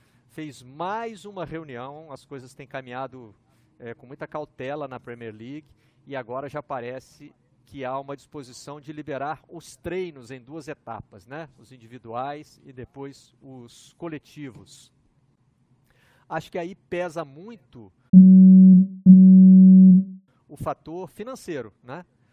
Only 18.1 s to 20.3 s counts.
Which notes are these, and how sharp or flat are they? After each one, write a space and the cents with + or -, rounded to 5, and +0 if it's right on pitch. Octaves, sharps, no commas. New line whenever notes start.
F#3 +25
F#3 +25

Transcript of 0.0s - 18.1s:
fez mais uma reunião, as coisas têm caminhado é, com muita cautela na Premier League e agora já parece que há uma disposição de liberar os treinos em duas etapas, né? Os individuais e depois os coletivos. Acho que aí pesa muito